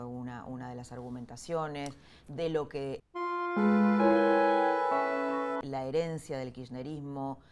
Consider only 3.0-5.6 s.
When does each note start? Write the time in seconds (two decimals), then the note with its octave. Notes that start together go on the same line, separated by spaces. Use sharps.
3.15 F4 C6
3.57 G#3 A4 B4
3.99 E4 A#4 C#5 G#5
4.16 G5
4.91 C#4 E5 G#5 B5 B6
5.29 B5 C#6 A#6